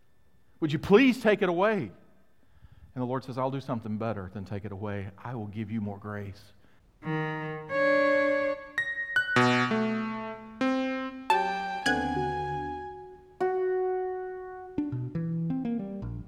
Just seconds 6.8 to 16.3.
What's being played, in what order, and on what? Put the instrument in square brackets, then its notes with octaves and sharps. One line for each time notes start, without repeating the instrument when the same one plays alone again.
[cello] D#3
D4 C#5
[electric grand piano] A#6
F#6
B2
A3
C4
[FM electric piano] F#3 G4 [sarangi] G5 [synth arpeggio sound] A5
[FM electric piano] D#2 D3 B3 [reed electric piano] C4 F#5 [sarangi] G#5 [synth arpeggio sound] F#6 G#6
[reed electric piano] F#4
[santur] F#4
[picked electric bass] D4
B2
E3
C4
A#3
G3
A#1